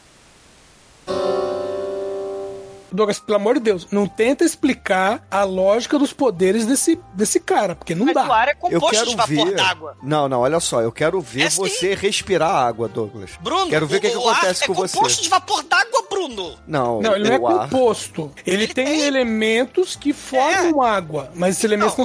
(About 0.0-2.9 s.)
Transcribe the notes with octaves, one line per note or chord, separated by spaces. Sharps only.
G2 G3 C4 C#4 F#4